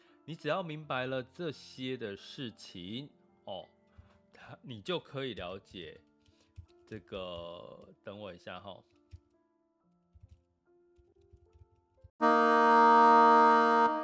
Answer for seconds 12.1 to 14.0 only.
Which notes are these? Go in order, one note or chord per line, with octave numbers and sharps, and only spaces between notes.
A#3 D#4